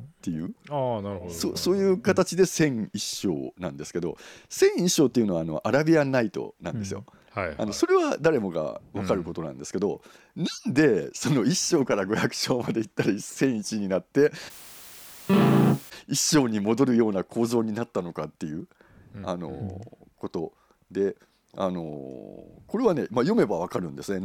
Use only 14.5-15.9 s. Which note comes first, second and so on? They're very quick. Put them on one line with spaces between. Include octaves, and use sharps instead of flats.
G3 A3 E3 C#3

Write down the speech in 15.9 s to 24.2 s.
1章に戻るような構造になったのかっていう、うん。あのことであのこれはね、まあ、読めば分かるんですね。